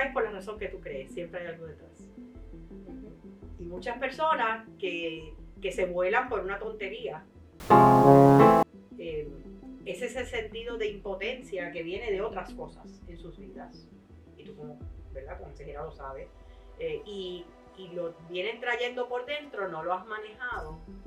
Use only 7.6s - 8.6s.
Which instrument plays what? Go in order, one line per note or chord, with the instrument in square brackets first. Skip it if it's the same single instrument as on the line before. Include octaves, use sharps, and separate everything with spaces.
[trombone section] C3 [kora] F3 G#3 C#4
[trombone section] C#3
[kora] E3 A3 C4 E4